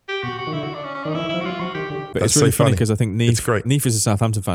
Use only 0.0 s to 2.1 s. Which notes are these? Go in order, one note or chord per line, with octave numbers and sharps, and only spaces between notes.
G4
B2 F#4
F#4
D#3
D3 E4
F#4
D4
C#4
C#4
D#3 D4
D#4
E3 E4
E3
E4
F3
F#4
F#3 F4
F3 F#4
D#3 G4
D3 G4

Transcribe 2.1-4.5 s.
but That's it's really so funny because I think Neef, great. Neef is a Southampton fan.